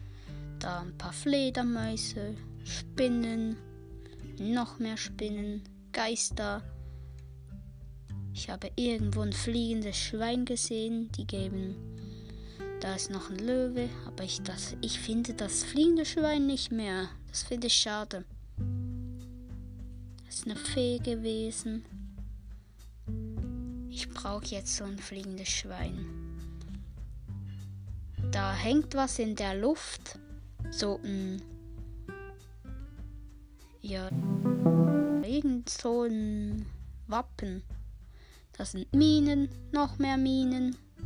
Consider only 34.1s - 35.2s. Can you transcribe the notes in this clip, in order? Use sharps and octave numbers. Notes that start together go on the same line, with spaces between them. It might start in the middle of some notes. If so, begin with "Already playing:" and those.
Already playing: C3 E3 B3
G3
B3
E3
D4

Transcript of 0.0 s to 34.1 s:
da ein paar Fledermäuse, Spinnen, noch mehr Spinnen, Geister. Ich habe irgendwo ein fliegendes Schwein gesehen, die geben. Da ist noch ein Löwe, aber ich, das, ich finde das fliegende Schwein nicht mehr. Das finde ich schade. Das ist eine Fee gewesen. Brauche jetzt so ein fliegendes Schwein. Da hängt was in der Luft. So ein. Ja,